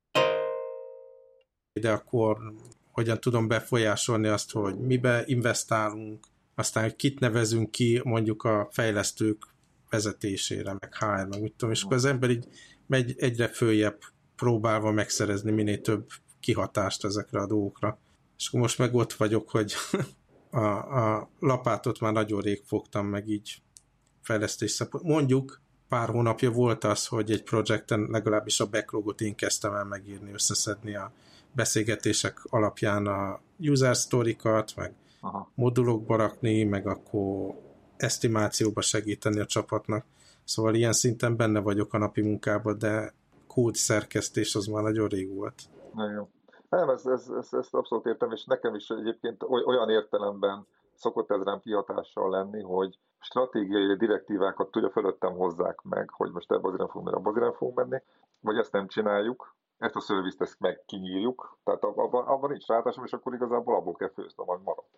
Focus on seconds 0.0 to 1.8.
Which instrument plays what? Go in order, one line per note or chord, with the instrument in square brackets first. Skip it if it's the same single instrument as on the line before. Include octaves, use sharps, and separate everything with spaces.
[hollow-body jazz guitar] A#4 C5 D#5